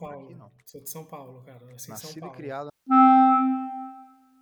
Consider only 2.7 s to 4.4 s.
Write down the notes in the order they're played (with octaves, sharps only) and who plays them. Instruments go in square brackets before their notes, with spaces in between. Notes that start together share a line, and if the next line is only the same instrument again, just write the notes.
[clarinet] C4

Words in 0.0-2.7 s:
Paulo. aqui, não? Sou de São Paulo, cara. Nasci nascido e criado